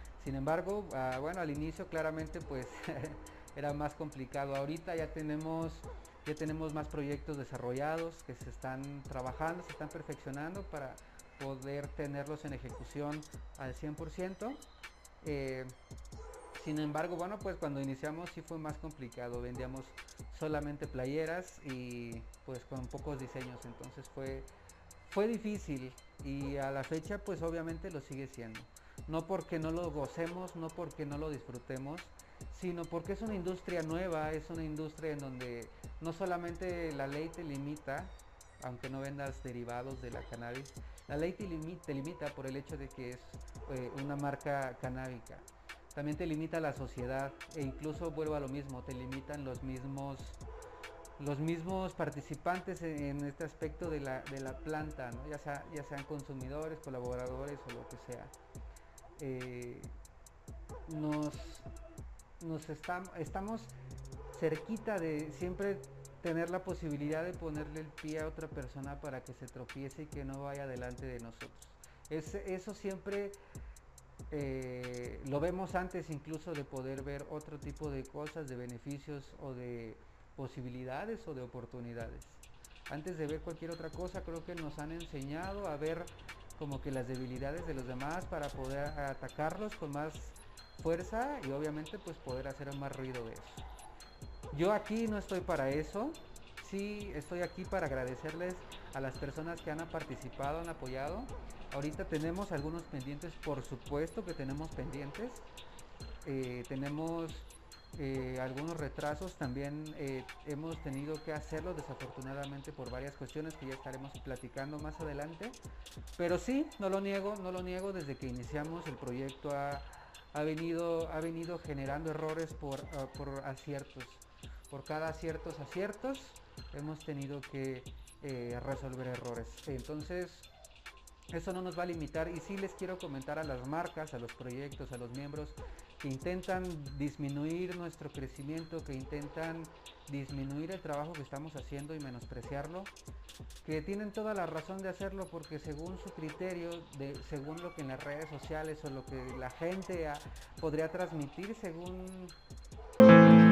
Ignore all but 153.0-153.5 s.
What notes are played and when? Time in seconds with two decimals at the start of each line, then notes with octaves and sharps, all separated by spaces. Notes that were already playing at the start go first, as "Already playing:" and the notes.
Already playing: A2 C4 C5
153.09 E3
153.27 A2